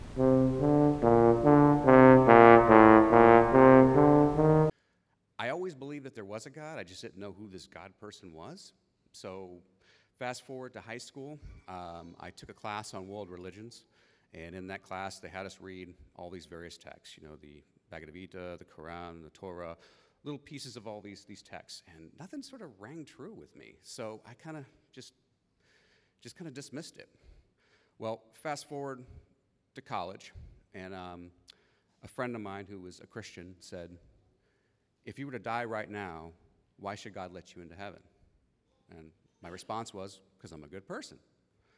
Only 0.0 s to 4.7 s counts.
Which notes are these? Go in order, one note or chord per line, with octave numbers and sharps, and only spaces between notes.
C3
D3
A#2
D3
C3
A#2
A2
A#2
C3
D3
D#3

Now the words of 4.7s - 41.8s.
I always believed that there was a God, I just didn't know who this God person was. So fast forward to high school, um, I took a class on world religions. And in that class, they had us read all these various texts, you know, the Bhagavad Gita, the Quran, the Torah, little pieces of all these, these texts. And nothing sort of rang true with me. So I kind of just, just kind of dismissed it. Well, fast forward to college, and um, a friend of mine who was a Christian said, If you were to die right now, why should God let you into heaven? And my response was, Because I'm a good person.